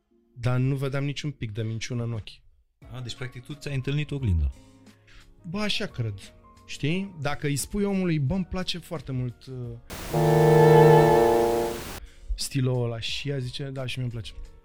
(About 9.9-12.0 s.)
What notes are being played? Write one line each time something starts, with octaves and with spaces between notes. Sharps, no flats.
A#2 D#3 E4 A4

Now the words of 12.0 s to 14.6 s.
stilul ăla și ea zice, da, și mie îmi place.